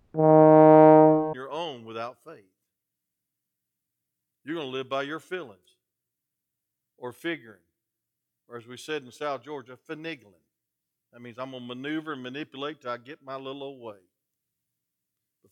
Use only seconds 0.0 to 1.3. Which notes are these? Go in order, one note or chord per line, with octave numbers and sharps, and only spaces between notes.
D#3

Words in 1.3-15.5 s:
your own without faith. You're going to live by your feelings or figuring, or as we said in South Georgia, finagling. That means I'm going to maneuver and manipulate till I get my little old way. But,